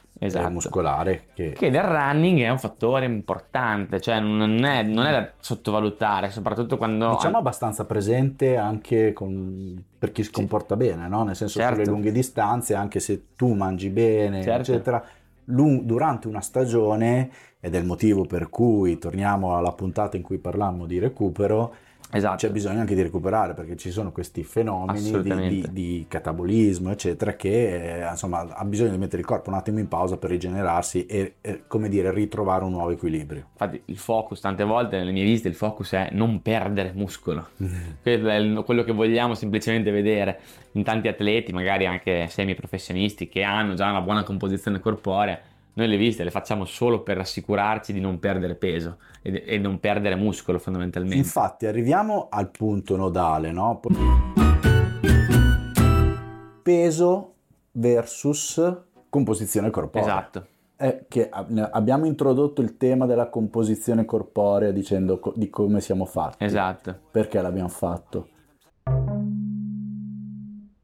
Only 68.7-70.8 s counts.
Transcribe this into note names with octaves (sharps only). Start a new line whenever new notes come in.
A#1 C3
G#3